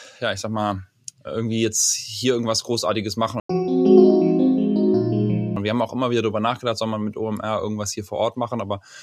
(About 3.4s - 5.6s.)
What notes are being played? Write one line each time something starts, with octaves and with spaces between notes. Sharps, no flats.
F3 F#4
C4
G#3 F#4
F4
D#4
F#4
F3
C4
G#3
D#4
A#2 F4
G#3
F3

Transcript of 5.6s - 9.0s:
Und wir haben auch immer wieder darüber nachgedacht, soll man mit OMR irgendwas hier vor Ort machen. Aber